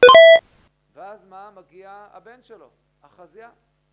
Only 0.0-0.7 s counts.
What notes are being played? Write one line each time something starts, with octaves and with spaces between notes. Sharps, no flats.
B4
C6
E5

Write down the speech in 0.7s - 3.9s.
ואז מה? מגיע הבן שלו, אחזיה.